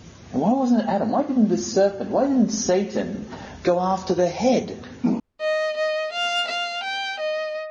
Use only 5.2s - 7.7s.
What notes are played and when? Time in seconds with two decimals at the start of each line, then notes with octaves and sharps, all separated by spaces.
5.41 D#5
5.77 D#5
6.12 F5
6.48 F5
6.84 G5
7.20 D#5